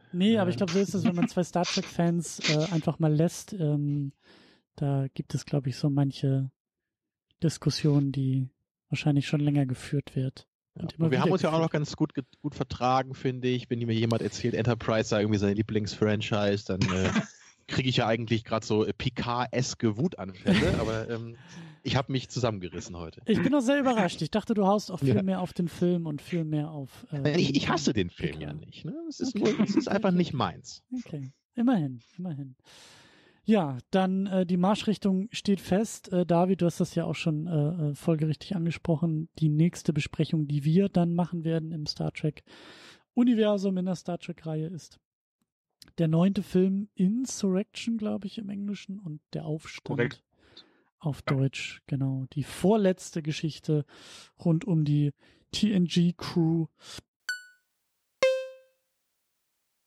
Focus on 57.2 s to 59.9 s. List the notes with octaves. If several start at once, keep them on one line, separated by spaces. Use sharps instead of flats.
F#6
C5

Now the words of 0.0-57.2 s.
Nee, aber ich glaube, so ist es, wenn man zwei Star Trek-Fans äh, einfach mal lässt. Ähm, da gibt es, glaube ich, so manche Diskussionen, die wahrscheinlich schon länger geführt wird. Ja. Wir haben uns ja auch noch ganz gut, gut vertragen, finde ich. Wenn mir jemand erzählt, Enterprise sei irgendwie sein Lieblingsfranchise, dann äh, kriege ich ja eigentlich gerade so Picard-eske Wutanfälle, aber ähm, ich habe mich zusammengerissen heute. Ich bin auch sehr überrascht. Ich dachte, du haust auch viel ja. mehr auf den Film und viel mehr auf. Äh, ich, ich hasse den Film Picard. ja nicht. Ne? Es ist, okay. nur, es ist einfach nicht meins. Okay, immerhin, immerhin. Ja, dann äh, die Marschrichtung steht fest. Äh, David, du hast das ja auch schon äh, äh folgerichtig angesprochen. Die nächste Besprechung, die wir dann machen werden im Star Trek Universum in der Star Trek Reihe ist der neunte Film Insurrection, glaube ich, im Englischen und der Aufstand. Korrekt. Auf Deutsch, genau. Die vorletzte Geschichte rund um die TNG Crew.